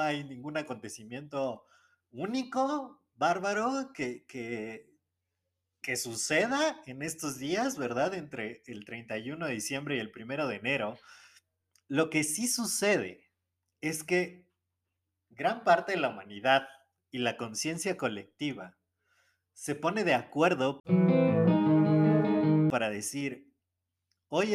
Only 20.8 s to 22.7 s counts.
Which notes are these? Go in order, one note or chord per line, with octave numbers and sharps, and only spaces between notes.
E3 F#3
C4
A2
G#3 D#4
D#3
D#3
A3
D#4
D#3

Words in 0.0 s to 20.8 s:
hay ningún acontecimiento único, bárbaro, que, que, que suceda en estos días, ¿verdad? Entre el 31 de diciembre y el 1 de enero. Lo que sí sucede es que gran parte de la humanidad y la conciencia colectiva se pone de acuerdo